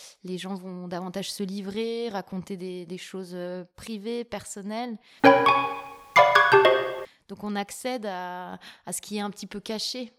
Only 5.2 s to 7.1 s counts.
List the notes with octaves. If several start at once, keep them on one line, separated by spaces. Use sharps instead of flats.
C#4 A#4 C#5 G5 B5
G#5 C#6
D5 F5 F#5 B5 D6 C7
C#6 D6 F#6 G#6
G4 A5 G6
F#4 C5 D#5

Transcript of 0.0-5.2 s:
les gens vont davantage se livrer, raconter des, des choses euh, privées, personnelles.